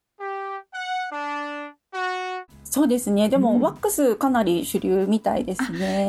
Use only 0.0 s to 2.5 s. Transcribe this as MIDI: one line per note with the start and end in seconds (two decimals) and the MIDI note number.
0.20 0.58 67
0.74 1.07 78
1.12 1.68 62
1.94 2.40 66